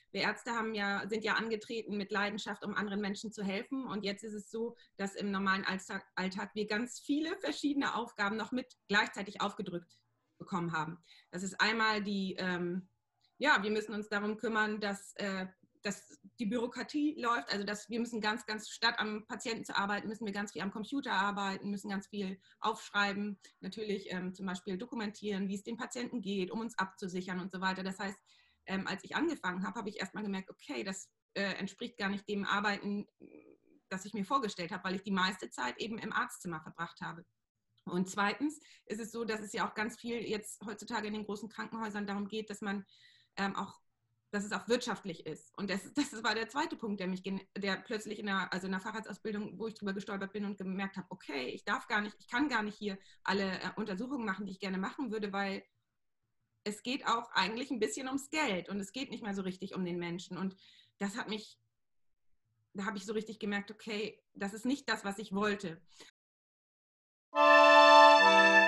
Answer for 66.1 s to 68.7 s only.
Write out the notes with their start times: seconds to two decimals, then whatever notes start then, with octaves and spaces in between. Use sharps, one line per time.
67.35 D4 E5 A5 C6
68.21 G3 E4 B4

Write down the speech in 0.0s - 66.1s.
Wir Ärzte haben ja, sind ja angetreten mit Leidenschaft, um anderen Menschen zu helfen. Und jetzt ist es so, dass im normalen Alltag, Alltag wir ganz viele verschiedene Aufgaben noch mit gleichzeitig aufgedrückt bekommen haben. Das ist einmal die, ähm, ja, wir müssen uns darum kümmern, dass, äh, dass die Bürokratie läuft, also dass wir müssen ganz, ganz statt am Patienten zu arbeiten, müssen wir ganz viel am Computer arbeiten, müssen ganz viel aufschreiben, natürlich ähm, zum Beispiel dokumentieren, wie es den Patienten geht, um uns abzusichern und so weiter. Das heißt, ähm, als ich angefangen habe, habe ich erstmal gemerkt, okay, das äh, entspricht gar nicht dem Arbeiten, das ich mir vorgestellt habe, weil ich die meiste Zeit eben im Arztzimmer verbracht habe. Und zweitens ist es so, dass es ja auch ganz viel jetzt heutzutage in den großen Krankenhäusern darum geht, dass man ähm, auch dass es auch wirtschaftlich ist. Und das, das war der zweite Punkt, der mich, der plötzlich in der, also in der Facharztausbildung, wo ich drüber gestolpert bin und gemerkt habe, okay, ich darf gar nicht, ich kann gar nicht hier alle äh, Untersuchungen machen, die ich gerne machen würde, weil es geht auch eigentlich ein bisschen ums Geld und es geht nicht mehr so richtig um den Menschen. Und das hat mich, da habe ich so richtig gemerkt, okay, das ist nicht das, was ich wollte.